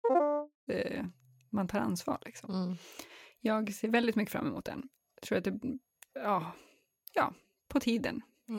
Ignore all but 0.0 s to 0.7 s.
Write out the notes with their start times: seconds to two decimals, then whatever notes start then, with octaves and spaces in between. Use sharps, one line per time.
0.04 A#4
0.09 C4
0.14 F4
0.20 D4